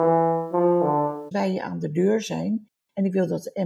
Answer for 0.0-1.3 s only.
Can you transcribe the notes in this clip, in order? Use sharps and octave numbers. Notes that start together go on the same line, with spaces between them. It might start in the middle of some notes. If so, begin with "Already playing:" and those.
Already playing: E3
F3
D3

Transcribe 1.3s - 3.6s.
bij je aan de deur zijn. En ik wil dat de